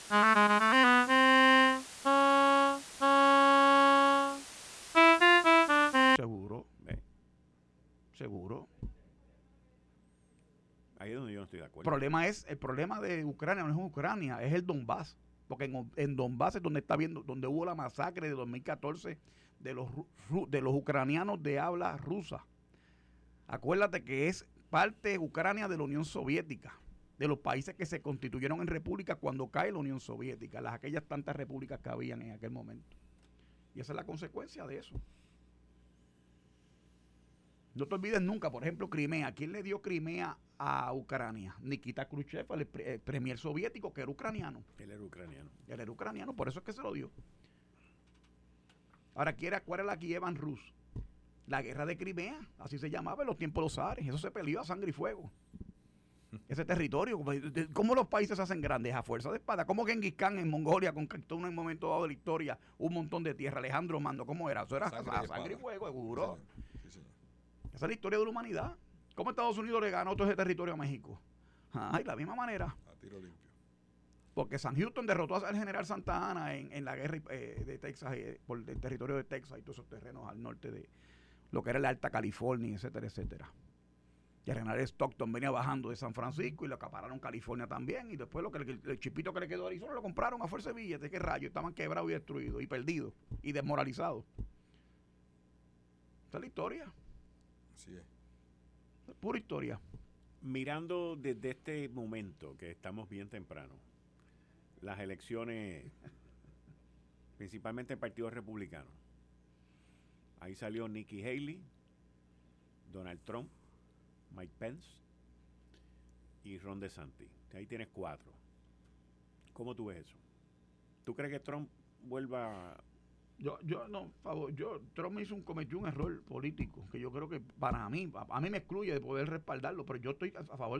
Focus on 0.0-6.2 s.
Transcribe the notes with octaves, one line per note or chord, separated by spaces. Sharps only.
G#3
A3
G#3
G#3
A3
C4
B3
C4
C#4
C#4
E4
F4
E4
D4
C4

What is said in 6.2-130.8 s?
Seguro. Seguro. Ahí es donde yo no estoy de acuerdo. El problema es, el problema de Ucrania no es Ucrania, es el Donbass. Porque en, en Donbass es donde está viendo, donde hubo la masacre de 2014 de los, de los ucranianos de habla rusa. Acuérdate que es parte de Ucrania de la Unión Soviética, de los países que se constituyeron en república cuando cae la Unión Soviética, las aquellas tantas repúblicas que habían en aquel momento. Y esa es la consecuencia de eso. No te olvides nunca, por ejemplo, Crimea. ¿Quién le dio Crimea a Ucrania? Nikita Khrushchev, el, premier soviético, que era ucraniano. Él era ucraniano. Él era ucraniano, por eso es que se lo dio. Ahora, quiere cuál era la Kievan Rus? La guerra de Crimea, así se llamaba en los tiempos de los zares. Eso se peleó a sangre y fuego. Ese territorio, ¿cómo los países se hacen grandes? A fuerza de espada. ¿Cómo Genghis Khan en Mongolia conquistó en un momento dado de la historia un montón de tierra? Alejandro Mando, ¿cómo era? Eso era a sangre, y fuego, seguro. Esa es la historia de la humanidad. ¿Cómo Estados Unidos le ganó todo ese territorio a México? Ay, la misma manera. A tiro limpio. Porque San Houston derrotó al general Santa Ana en, la guerra eh, de Texas, eh, por el territorio de Texas y todos esos terrenos al norte de lo que era la Alta California, etcétera, etcétera. Y el general Stockton venía bajando de San Francisco y lo acapararon California también. Y después lo que el, chipito que le quedó a Arizona lo compraron a fuerza de billetes. ¿Qué rayos? Estaban quebrados y destruidos y perdidos y desmoralizados. Esa es la historia. Así es. Pura historia. Mirando desde este momento, que estamos bien temprano, las elecciones, principalmente el Partido Republicano. Ahí salió Nikki Haley, Donald Trump, Mike Pence y Ron DeSantis. Ahí tienes cuatro. ¿Cómo tú ves eso? ¿Tú crees que Trump vuelva yo, yo no, favor, yo, Trump hizo un, cometió un error político que yo creo que para mí, a, mí me excluye de poder respaldarlo, pero yo estoy a, favor